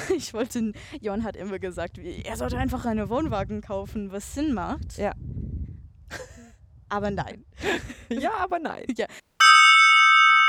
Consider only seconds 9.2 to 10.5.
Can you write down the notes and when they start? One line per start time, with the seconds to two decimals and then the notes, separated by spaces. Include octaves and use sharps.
9.40 D#6 E6 G6 C#7